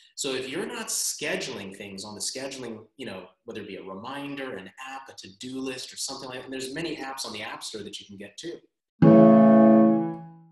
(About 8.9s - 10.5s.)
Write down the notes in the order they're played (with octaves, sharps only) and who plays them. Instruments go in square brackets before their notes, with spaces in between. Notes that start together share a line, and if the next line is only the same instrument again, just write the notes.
[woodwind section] C#3 A3 [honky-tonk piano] E3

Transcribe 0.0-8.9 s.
So if you're not scheduling things on the scheduling, you know, whether it be a reminder, an app, a to-do list, or something like that, and there's many apps on the App Store that you can get too.